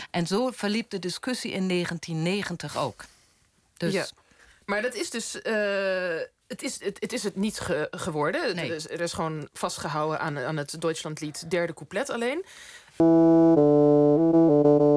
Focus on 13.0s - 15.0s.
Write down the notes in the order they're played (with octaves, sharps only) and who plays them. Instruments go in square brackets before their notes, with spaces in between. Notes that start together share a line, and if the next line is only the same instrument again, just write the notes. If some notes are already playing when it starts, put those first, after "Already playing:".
Already playing: [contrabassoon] E3
D3
E3
E3
D3
D3
D3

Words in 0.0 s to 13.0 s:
En zo verliep de discussie in 1990 ook. Dus... Ja. Maar dat is dus... Uh het is het, het is het niet ge, geworden. Nee. Er, is, er, is, gewoon vastgehouden aan, aan het Duitslandlied derde couplet alleen.